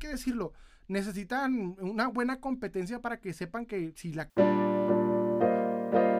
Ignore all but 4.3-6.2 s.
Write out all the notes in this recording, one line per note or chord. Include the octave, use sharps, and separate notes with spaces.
A#2 G3 D4
A#2 G3 D4
G3 A#3 F4 C5 D#5
G3 A#3 F4 C5 D#5